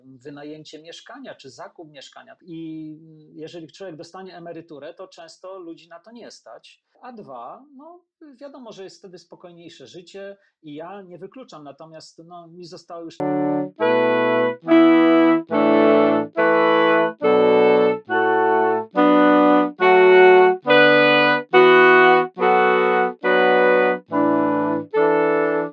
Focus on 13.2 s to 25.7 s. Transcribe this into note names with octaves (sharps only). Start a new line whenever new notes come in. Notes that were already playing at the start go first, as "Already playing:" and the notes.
Already playing: D3 F#3 D4
B2 A3 E4 B4
E3 B3 E4
A2 E3 A3 D4 A4
E3 A3 E4 B4
B2 F#3 D4 A4
A2 A3 F#4 A4
F#3 B3 D4
F#3 A3 F#4
D3 B3 D4 B4
E3 B3 F#4
F#3 B3 F#4 A4
F#3 B3 D4 B4
A2 E3 D4 B4
E3 D4 A4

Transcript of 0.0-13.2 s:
Wynajęcie mieszkania czy zakup mieszkania. I jeżeli człowiek dostanie emeryturę, to często ludzi na to nie stać. A dwa, no wiadomo, że jest wtedy spokojniejsze życie i ja nie wykluczam, natomiast no, mi zostało już